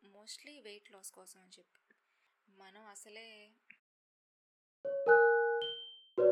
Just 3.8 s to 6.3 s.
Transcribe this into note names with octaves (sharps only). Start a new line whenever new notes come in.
C#5
A#4 G#5 F#6
G7
F#4 B4 C#5 D5